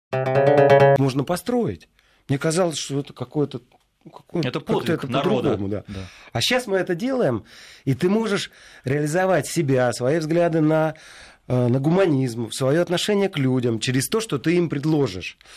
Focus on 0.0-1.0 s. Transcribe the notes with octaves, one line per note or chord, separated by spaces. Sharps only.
C3
C3
C#3
D3
C#3
C#3
C#3